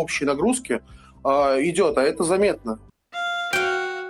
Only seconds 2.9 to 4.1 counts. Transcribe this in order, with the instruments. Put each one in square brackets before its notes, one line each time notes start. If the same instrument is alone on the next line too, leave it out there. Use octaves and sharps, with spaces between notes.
[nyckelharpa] F5
[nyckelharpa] F#4 [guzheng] F5 G5